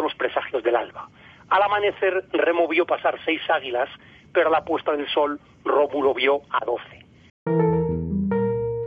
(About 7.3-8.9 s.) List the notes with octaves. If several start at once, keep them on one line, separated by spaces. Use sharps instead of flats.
E3 A#4
A4
E2 A#4
E2
G3
A#2 A#4
C2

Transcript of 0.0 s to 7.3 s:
los presagios del alba. Al amanecer Remo vio pasar seis águilas, pero a la puesta del sol Rómulo vio a doce.